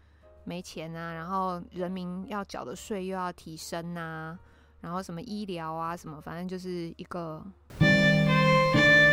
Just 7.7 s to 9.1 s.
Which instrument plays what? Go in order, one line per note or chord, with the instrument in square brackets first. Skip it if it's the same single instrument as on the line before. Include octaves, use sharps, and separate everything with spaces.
[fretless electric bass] D#3 G3 C4 [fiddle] D5
[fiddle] C5
[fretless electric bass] D#3 A3 D4 [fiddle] D5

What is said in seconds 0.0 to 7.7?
没钱啊，然后人民要缴的税又要提升啊，然后什么医疗啊什么，反正就是一个